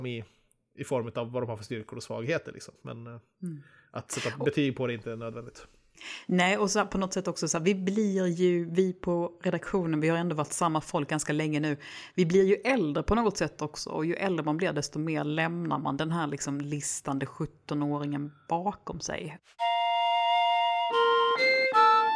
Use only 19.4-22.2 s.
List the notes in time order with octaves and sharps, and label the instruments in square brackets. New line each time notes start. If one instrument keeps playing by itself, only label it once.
[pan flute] F5 [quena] A#5
[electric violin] A#4 [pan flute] C6
[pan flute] C5 [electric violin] C7
[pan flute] A#4 [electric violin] A5 [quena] E6